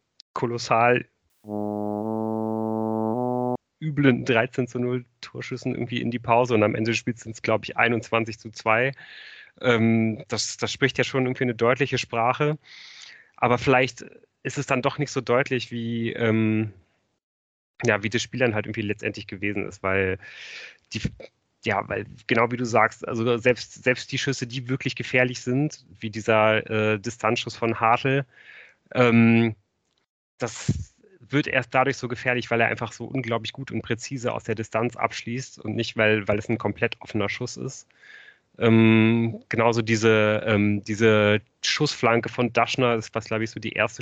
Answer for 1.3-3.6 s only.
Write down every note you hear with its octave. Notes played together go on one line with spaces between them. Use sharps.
G#2
A2
B2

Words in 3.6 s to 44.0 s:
üblen 13 zu 0 Torschüssen irgendwie in die Pause und am Ende spielt es, glaube ich, 21 zu 2. Ähm, das, das spricht ja schon irgendwie eine deutliche Sprache. Aber vielleicht ist es dann doch nicht so deutlich, wie, ähm, ja, wie das Spiel dann halt irgendwie letztendlich gewesen ist, weil die, ja, weil genau wie du sagst, also selbst, selbst die Schüsse, die wirklich gefährlich sind, wie dieser äh, Distanzschuss von Hartl, ähm, das wird erst dadurch so gefährlich, weil er einfach so unglaublich gut und präzise aus der Distanz abschließt und nicht, weil, weil es ein komplett offener Schuss ist. Ähm, genauso diese, ähm, diese Schussflanke von Daschner, das was, glaube ich, so die erste